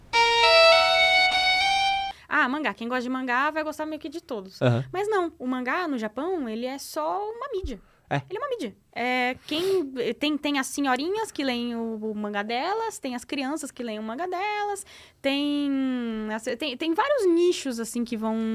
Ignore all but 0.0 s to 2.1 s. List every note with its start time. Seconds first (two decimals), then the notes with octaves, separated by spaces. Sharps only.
0.13 A#4
0.43 E5
0.72 F#5
1.31 F#5
1.60 G5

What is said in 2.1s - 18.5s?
ah, mangá, quem gosta de mangá vai gostar meio que de todos. Mas não, o mangá no Japão, ele é só uma mídia. É. Ele é uma mídia. É, quem tem, tem as senhorinhas que leem o, o mangá delas, tem as crianças que leem o mangá delas, tem, tem, tem vários nichos assim que vão,